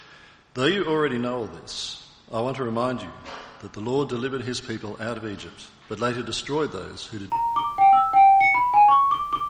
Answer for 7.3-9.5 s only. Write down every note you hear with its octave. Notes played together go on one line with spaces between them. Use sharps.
A#5
D6
G5
E6
G5
C#7
B5
G#5
C#6
D6
D6